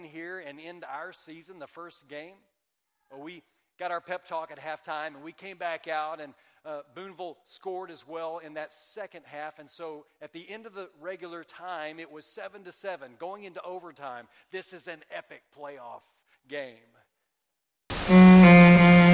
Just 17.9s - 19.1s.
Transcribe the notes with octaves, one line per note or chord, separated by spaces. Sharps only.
F#3
F3
F3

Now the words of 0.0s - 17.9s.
here and end our season, the first game? Well, we got our pep talk at halftime, and we came back out, and uh, Booneville scored as well in that second half. And so at the end of the regular time, it was seven to seven, going into overtime. This is an epic playoff game.